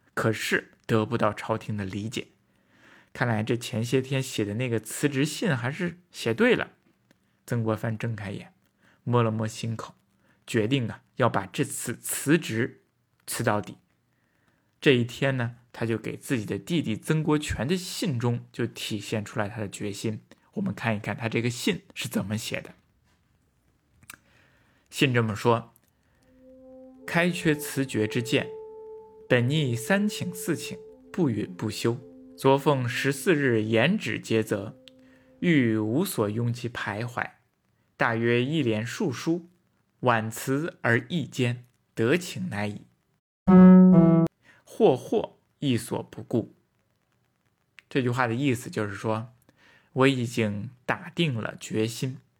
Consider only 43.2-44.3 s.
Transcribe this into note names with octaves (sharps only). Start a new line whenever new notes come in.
F#3
E3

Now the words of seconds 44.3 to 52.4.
或或亦所不顾。”这句话的意思就是说。我已经打定了决心，